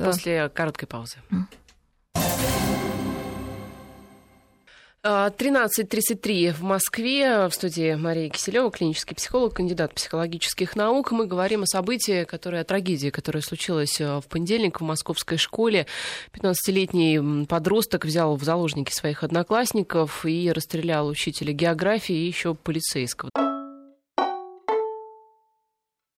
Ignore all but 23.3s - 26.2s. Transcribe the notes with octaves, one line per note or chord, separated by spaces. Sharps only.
C#4 E5
F#4 G5
A4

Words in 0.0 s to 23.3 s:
после короткой паузы. 13.33 в Москве. В студии Мария Киселева, клинический психолог, кандидат психологических наук. Мы говорим о событии, которое, о трагедии, которая случилась э, в понедельник в московской школе. 15-летний подросток взял в заложники своих одноклассников и расстрелял учителя географии и еще полицейского.